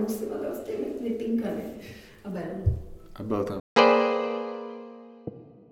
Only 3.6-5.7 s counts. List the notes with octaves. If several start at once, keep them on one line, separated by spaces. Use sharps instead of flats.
A#3 G#4 B4 C5 D5 G5